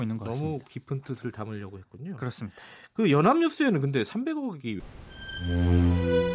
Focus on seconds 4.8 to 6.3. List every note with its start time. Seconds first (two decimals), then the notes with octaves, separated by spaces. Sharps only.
5.04 G6
5.36 F2
5.81 B4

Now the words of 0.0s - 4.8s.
있는 것 같습니다. 너무 깊은 뜻을 담으려고 했군요. 그렇습니다. 그 연합뉴스에는 근데 300억이